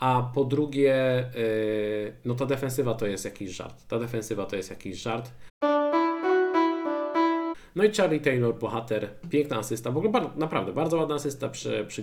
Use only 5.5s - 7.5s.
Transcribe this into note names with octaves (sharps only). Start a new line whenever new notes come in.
D4
E4
F#4
E4
D4
E4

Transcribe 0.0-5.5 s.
a po drugie no ta defensywa to jest jakiś żart. Ta defensywa to jest jakiś żart.